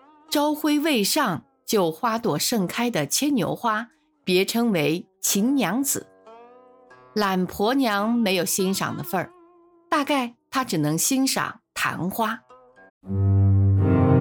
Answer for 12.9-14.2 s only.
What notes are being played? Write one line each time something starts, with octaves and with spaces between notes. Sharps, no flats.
G2
F2 C3 D#3